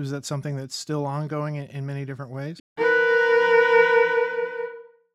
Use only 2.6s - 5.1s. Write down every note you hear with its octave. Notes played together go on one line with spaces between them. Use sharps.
A#4 B4